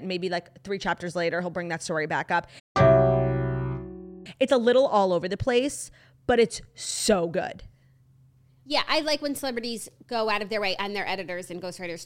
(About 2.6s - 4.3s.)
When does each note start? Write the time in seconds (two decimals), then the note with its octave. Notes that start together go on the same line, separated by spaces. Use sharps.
2.76 C2 F#3 E4 G4 D6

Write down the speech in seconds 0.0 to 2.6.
And maybe like three chapters later, he'll bring that story back up.